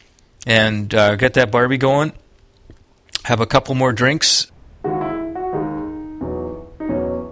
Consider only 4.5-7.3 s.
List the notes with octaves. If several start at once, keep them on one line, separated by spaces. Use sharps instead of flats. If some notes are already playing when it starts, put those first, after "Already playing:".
D#2 D#3 G#3 F#4
E4
F#4
D#2 D#3 G#3 D#4
E2 B2 F#3
D#4
E2 B2 F#3 C#4